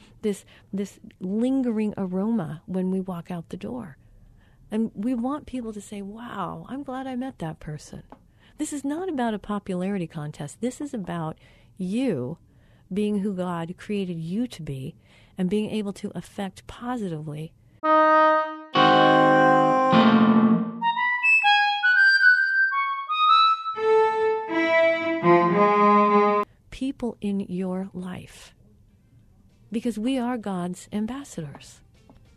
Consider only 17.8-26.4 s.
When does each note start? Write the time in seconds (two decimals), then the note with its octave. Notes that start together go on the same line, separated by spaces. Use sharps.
17.84 D#4
18.75 D#3 G#3 C4 F#4
19.92 F3 A3 A#3
20.82 A#5
20.96 B5
21.23 E7
21.43 G#5
21.83 F#6
21.96 G6
22.22 F#6
22.37 G6
22.71 C#6
23.08 D#6
23.28 E6
23.77 A4
24.50 E4
25.22 F3
25.52 G#3
26.10 G#3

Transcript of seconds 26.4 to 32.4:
people in your life. Because we are God's ambassadors.